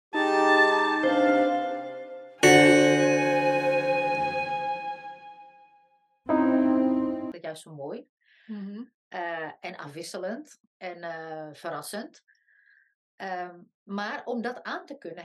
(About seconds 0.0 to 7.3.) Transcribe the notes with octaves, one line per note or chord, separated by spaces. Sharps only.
G#3 D#4 G4 A5
C3 D4 B4 C5 F5
D3 F#4 C5 G#5
C4 C#4 D#4 E4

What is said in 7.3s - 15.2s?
het juist zo mooi. Mhm. eh, en afwisselend en verrassend. Ehm, maar om dat aan te kunnen